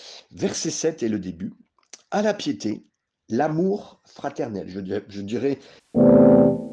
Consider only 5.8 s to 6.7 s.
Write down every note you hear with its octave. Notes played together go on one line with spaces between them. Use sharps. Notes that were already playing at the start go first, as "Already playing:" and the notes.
E2 C3 A3 B3 C4 D5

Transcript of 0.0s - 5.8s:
Verset 7 est le début. À la piété, l'amour fraternel. Je, dirais,